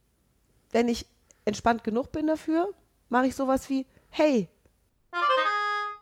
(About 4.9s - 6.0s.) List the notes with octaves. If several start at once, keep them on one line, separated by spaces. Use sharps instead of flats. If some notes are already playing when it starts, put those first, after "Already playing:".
F4
D5
C5
D#4
G#4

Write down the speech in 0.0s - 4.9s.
wenn ich entspannt genug bin dafür, mache ich sowas wie, hey,